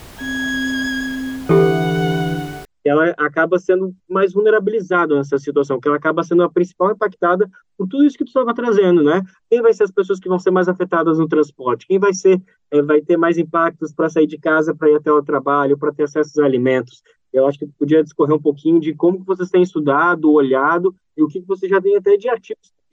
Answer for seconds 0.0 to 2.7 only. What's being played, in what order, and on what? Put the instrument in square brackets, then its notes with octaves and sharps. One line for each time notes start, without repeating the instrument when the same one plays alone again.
[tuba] C4 [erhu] G#6
[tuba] D3 [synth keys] E3 [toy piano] G4 A4 [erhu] F#5